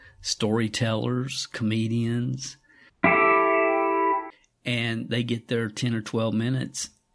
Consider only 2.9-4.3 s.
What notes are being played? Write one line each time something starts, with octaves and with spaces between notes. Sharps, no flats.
E4 G4 A4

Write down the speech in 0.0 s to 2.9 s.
storytellers, comedians,